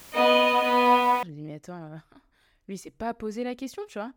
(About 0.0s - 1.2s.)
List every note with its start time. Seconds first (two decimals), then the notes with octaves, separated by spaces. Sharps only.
0.13 B3 D#5
0.64 B3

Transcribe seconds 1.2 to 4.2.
Je lui dis mais attends lui il s'est pas posé la question tu vois.